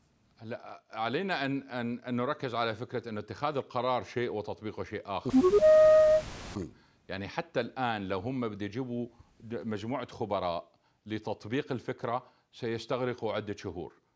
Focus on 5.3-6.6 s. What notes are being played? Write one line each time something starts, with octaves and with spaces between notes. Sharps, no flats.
C4
F#4
G#4
D#5